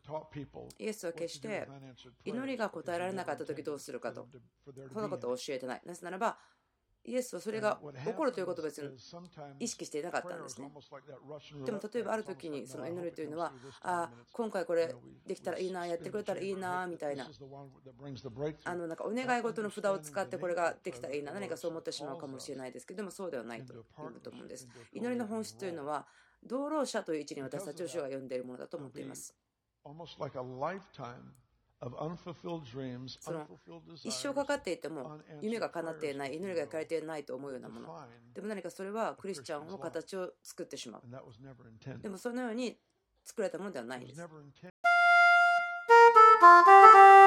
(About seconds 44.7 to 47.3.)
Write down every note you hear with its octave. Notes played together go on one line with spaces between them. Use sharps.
F5
A#4
A4
F4
G4
A4
G4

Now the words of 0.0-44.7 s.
イエスは決して祈りが答えられなかった時どうするかと、そんなことを教えてない。なぜならば、イエスはそれが起こるということを別に意識していなかったんですね。でも例えばある時にその祈りというのは、あ今回これできたらいいな、やってくれたらいいなみたいな、あのなんかお願い事の札を使ってこれができたらいいな、何かそう思ってしまうかもしれないですけど、でもそうではないというと思うんです。祈りの本質というのは、道路者という位置に私たちを主が呼んでいるものだと思っています。その一生かかっていても夢が叶っていない祈りが書かれていないと思うようなもの。でも何かそれはクリスチャンの形を作ってしまう。でもそのように作られたものではないんです。